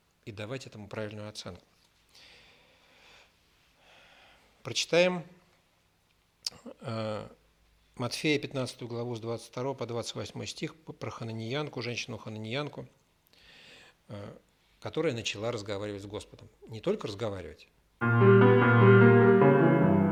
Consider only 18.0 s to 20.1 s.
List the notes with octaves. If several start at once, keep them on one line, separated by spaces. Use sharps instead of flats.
A#2
G3
B3
A#2
G3
A#3
G3
C#3
E3
G2